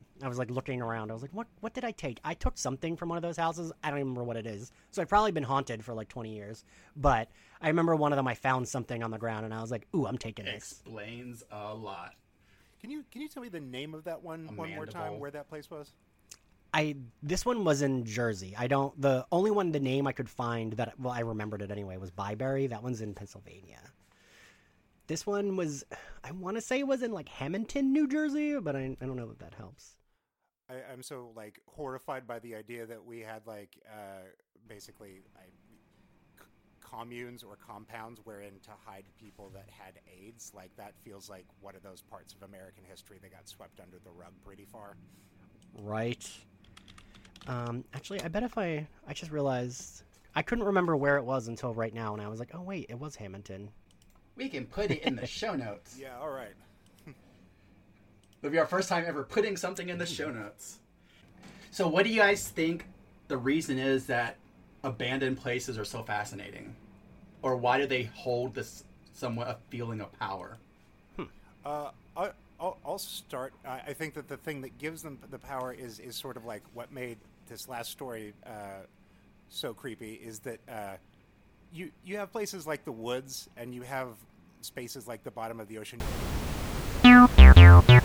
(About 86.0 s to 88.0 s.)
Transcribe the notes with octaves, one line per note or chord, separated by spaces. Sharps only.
B3
C2
F2
B2